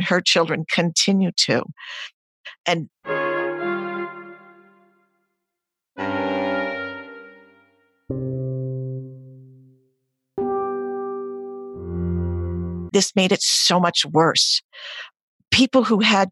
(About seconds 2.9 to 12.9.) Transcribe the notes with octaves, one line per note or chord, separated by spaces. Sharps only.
D#3 C#4 F4 G#4 C#5
G3 F4 F5
G2 C#4 A#4
C3
B3 G4
F2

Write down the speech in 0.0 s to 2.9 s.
her children continue to. And